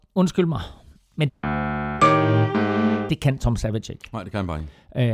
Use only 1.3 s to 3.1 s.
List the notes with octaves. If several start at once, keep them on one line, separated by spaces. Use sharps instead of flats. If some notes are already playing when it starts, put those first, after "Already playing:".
D2
A2 D#3 G4 C#5 D6 D7
G#2 A3